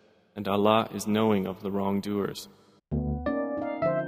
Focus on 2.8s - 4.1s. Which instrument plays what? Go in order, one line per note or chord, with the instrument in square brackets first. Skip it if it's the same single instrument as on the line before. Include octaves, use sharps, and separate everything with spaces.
[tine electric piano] D2 [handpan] B3
[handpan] A#3 C#4 D#4 [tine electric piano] D5
[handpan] D#4 F5
[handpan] D3 F3 C5 [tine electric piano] E5